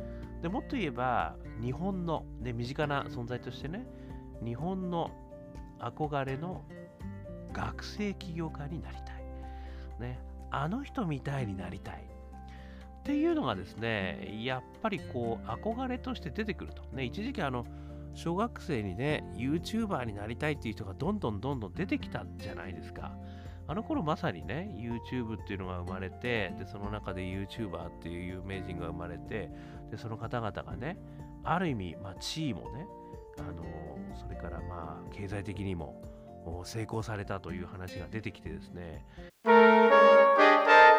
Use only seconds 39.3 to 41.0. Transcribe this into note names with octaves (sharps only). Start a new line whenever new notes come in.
A3 A#4
G#3 C#4 A#4 C#5
D4 G4 G#4 D#5
A4 A#4 C5 D#5 A5